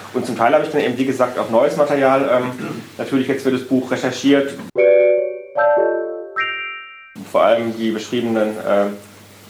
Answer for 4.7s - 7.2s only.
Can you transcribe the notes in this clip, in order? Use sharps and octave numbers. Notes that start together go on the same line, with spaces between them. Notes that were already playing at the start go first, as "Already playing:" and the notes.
F#4 G4 B4 D5 C#7 D7
C#5
C#5 D5 F5 A5 E6 G6
F4 G4 A4 C#5 D#5
E6 G6 A#6 C7 D7 F7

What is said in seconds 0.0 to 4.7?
Und zum Teil habe ich dann eben, wie gesagt, auch neues Material ähm, natürlich jetzt für das Buch recherchiert,